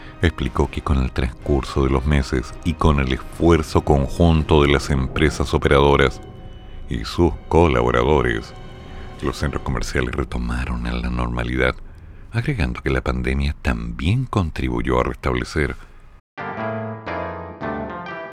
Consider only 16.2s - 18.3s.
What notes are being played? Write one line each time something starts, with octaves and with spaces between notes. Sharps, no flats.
G2 D3 A#3 B3 D4 G4
A2 A#3 E4 G#4
F2 E3 A#3 D#4 G#4 D5
D2 G2 C3 A3 D4 D#5
F3
E3 G4 G5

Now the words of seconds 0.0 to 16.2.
explicó que con el transcurso de los meses y con el esfuerzo conjunto de las empresas operadoras y sus colaboradores, los centros comerciales retomaron a la normalidad, agregando que la pandemia también contribuyó a restablecer